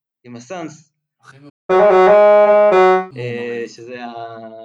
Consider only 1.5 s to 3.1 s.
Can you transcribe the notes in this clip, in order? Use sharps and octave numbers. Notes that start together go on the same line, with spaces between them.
F#3
G#3
F#3
G#3
G#3
F#3